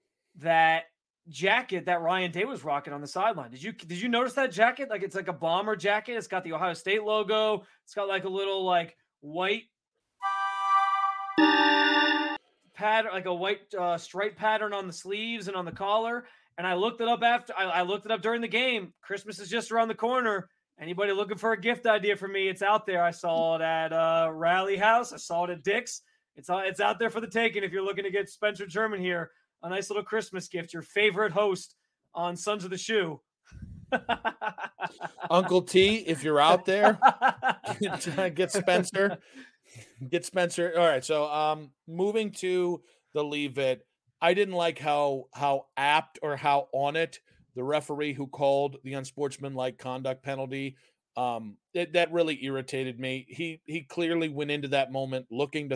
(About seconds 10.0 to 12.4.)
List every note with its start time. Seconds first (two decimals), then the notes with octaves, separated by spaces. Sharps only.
10.22 G5 B5 D6
11.38 D4 D#4 G4 G#5 A#5 A6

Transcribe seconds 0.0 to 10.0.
that jacket that Ryan Day was rocking on the sideline. Did you did you notice that jacket? Like it's like a bomber jacket. It's got the Ohio State logo. It's got like a little like white